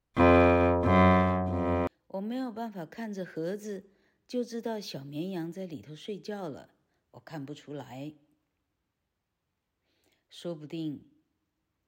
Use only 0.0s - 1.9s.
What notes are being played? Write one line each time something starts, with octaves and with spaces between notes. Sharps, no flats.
F2
F#2
F2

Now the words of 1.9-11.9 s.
我没有办法看着盒子就知道小绵羊在里头睡觉了，我看不出来。说不定